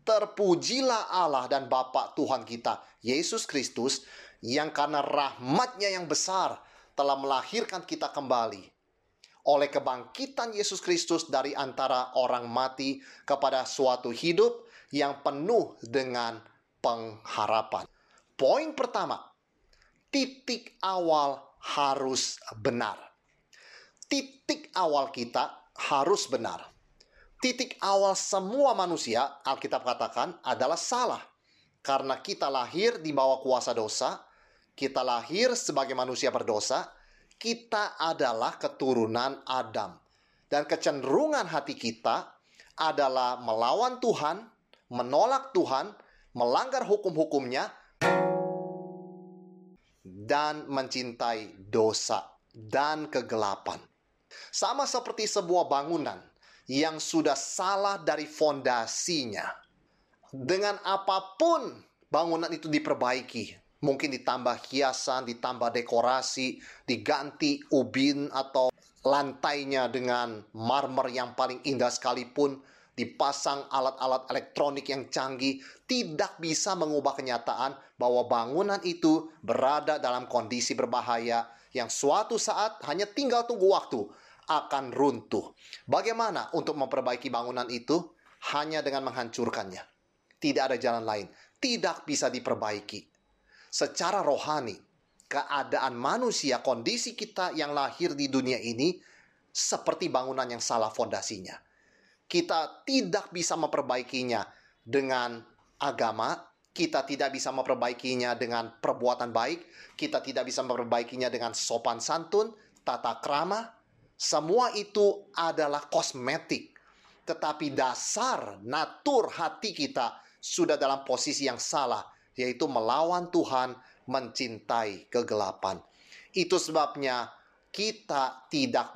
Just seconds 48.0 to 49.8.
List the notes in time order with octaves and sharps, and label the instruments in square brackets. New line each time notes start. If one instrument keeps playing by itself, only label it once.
[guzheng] E3 F#3 F4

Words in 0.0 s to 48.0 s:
Terpujilah Allah dan Bapa Tuhan kita, Yesus Kristus, yang karena rahmatnya yang besar telah melahirkan kita kembali oleh kebangkitan Yesus Kristus dari antara orang mati kepada suatu hidup yang penuh dengan pengharapan. Poin pertama, titik awal harus benar. Titik awal kita harus benar. Titik awal semua manusia, Alkitab katakan, adalah salah. Karena kita lahir di bawah kuasa dosa, kita lahir sebagai manusia berdosa, kita adalah keturunan Adam. Dan kecenderungan hati kita adalah melawan Tuhan, menolak Tuhan, melanggar hukum-hukumnya,